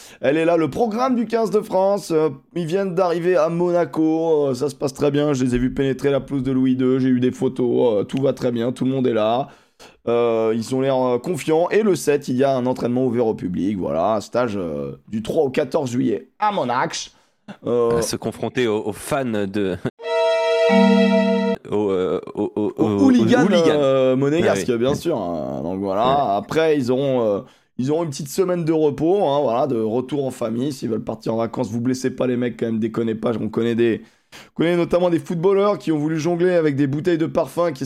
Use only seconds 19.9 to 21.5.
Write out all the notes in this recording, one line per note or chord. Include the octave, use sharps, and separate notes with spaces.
A#4 E5
G3 A#3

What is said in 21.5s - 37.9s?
aux, euh, aux, aux- hooligans, hooligans. euh, monégasques, Ah oui. bien sûr. hein. Donc voilà. Après, ils auront, euh, ils auront une petite semaine de repos, hein, voilà, de retour en famille. S'ils veulent partir en vacances, vous blessez pas les mecs, quand même, déconnez pas. On connaît des, on connaît notamment des footballeurs qui ont voulu jongler avec des bouteilles de parfum, qui